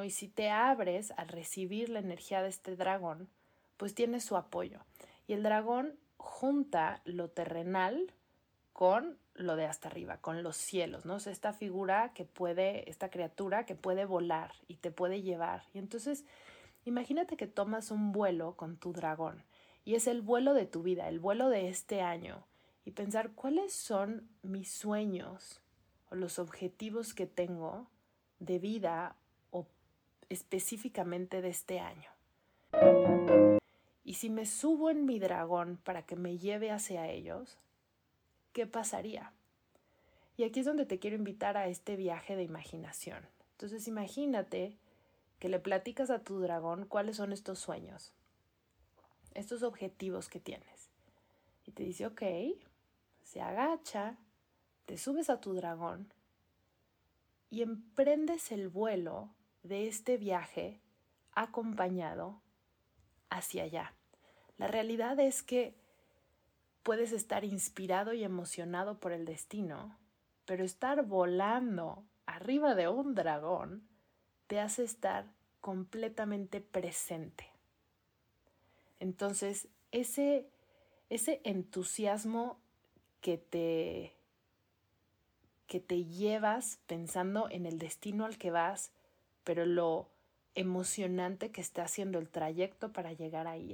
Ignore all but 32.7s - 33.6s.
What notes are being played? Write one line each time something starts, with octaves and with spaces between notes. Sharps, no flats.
D#5
F3 C#5
F3
G#2 C5